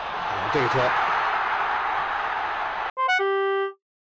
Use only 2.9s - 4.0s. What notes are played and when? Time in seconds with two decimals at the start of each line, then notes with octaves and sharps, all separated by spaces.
2.97 C5
3.08 F#5
3.19 G4